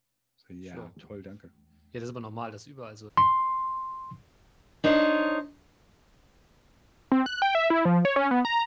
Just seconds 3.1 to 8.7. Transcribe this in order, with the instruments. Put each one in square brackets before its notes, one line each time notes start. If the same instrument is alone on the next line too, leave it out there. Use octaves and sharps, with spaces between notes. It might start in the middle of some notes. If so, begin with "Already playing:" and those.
[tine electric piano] C6
[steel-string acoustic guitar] D4 D#4 C5 C#5
[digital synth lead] C4
F#6
G5
E5
E4
F3
C#5
C#4
B3
A#5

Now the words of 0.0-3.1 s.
So, ja, Sure. toll, danke. Ja, das ist aber normal, das überall so.